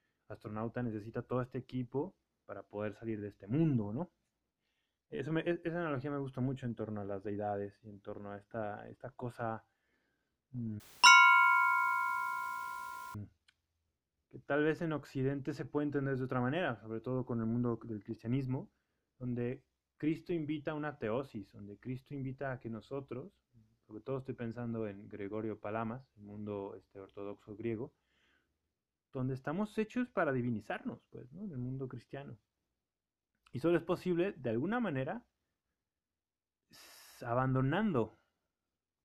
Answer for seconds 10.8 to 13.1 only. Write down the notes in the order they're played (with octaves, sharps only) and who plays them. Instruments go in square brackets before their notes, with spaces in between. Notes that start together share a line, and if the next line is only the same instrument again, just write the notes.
[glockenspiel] B5 C6 F6 C#7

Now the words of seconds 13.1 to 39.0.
que tal vez en Occidente se puede entender de otra manera, sobre todo con el mundo del cristianismo, donde Cristo invita a una teosis, donde Cristo invita a que nosotros, sobre todo estoy pensando en Gregorio Palamas, el mundo este, ortodoxo griego, donde estamos hechos para divinizarnos, pues, ¿no? En el mundo cristiano. Y solo es posible, de alguna manera, abandonando,